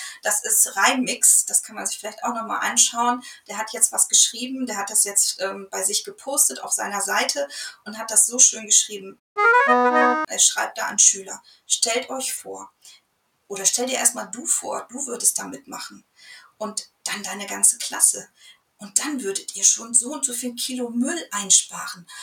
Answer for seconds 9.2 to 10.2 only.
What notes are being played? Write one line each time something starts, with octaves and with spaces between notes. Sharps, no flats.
G#4
A#4
B4
C#5
B3 D#5
B4
D#4 D#5
C#5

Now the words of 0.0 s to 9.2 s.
Das ist Reimix, das kann man sich vielleicht auch nochmal anschauen. Der hat jetzt was geschrieben, der hat das jetzt ähm, bei sich gepostet auf seiner Seite und hat das so schön geschrieben.